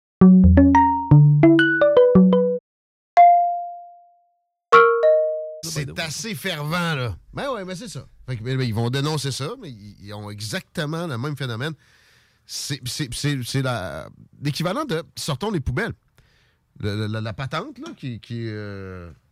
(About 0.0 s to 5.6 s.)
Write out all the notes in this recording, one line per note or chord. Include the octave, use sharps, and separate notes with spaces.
F#3
E2
C#4
A#5
D3
E4
F#6
D5
B4
F#3
B4
F5
A#4 C#6 E6 F6 D7
D#5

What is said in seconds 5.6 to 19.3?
c'est assez fervent, là. Ben ouais, mais c'est ça. Fait que, ben, ben, ils vont dénoncer ça, mais ils, ont exactement le même phénomène. C'est c'est- c'est- c'est la- l'équivalent de sortons les poubelles. La, patente, là, euh,